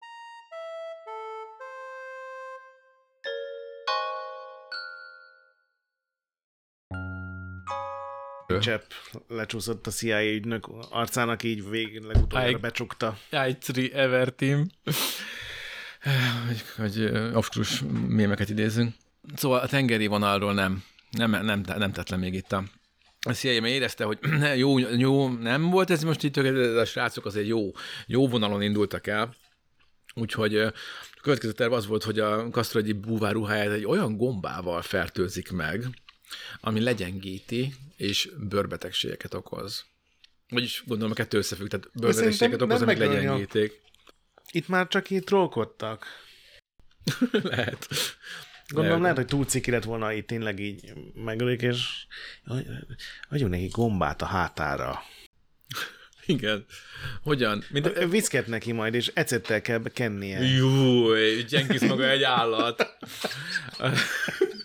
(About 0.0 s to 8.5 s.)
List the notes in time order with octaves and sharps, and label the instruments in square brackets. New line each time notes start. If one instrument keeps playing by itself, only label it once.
[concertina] A#5
E5
A4
C5
[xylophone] A#4 C#5 A6
C5 D#5 G#5 C6 C#6 F#6
F6 F#6
[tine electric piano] F#2 F6
C#5 G#5 B5 C#6 D#6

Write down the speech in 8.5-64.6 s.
könycsepp lecsúszott a CIA ügynök arcának, így végig legutoljára becsukta. I3 Ever Team. Hogy, hogy obskurus mémeket idézünk. Szóval a tengeri vonalról nem, nem, nem, nem tett le még itt a a CIA érezte, hogy jó, jó, nem volt ez most itt, de a srácok azért jó, jó vonalon indultak el. Úgyhogy a következő terv az volt, hogy a Castro egyik búvár ruháját egy olyan gombával fertőzik meg, ami legyengíti és bőrbetegségeket okoz. Vagyis gondolom a kettő összefügg, tehát bőrbetegségeket okoz, amik legyengíték. Itt már csak így trollkodtak. Lehet. Gondolom Lehet. lehet, hogy túl ciki lett volna itt tényleg így megölik, és adjunk neki gombát a hátára. Igen. Hogyan? Mint, Viszket neki majd, és ecettel kell kennie. Júj, Jenkins maga egy állat.